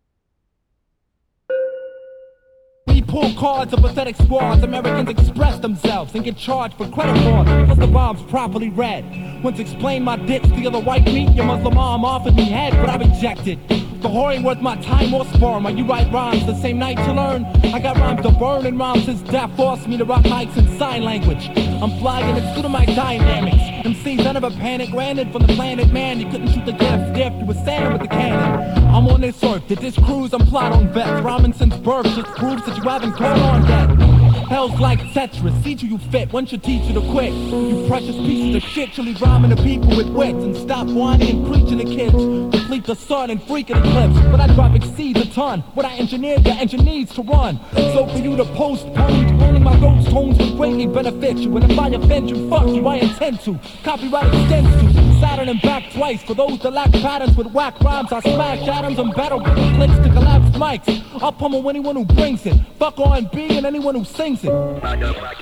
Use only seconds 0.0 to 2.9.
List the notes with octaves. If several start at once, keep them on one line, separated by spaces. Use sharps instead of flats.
C5